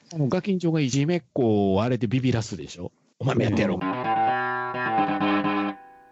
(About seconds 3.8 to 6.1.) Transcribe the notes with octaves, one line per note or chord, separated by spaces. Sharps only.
F#2
B2
A2
A2
B2
B2
A2
G2
G2
G2
G2